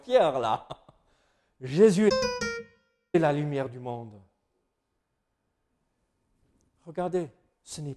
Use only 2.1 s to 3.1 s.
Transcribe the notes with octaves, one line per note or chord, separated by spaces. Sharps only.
C5
B4
A#4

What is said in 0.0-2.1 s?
fière là. Jésus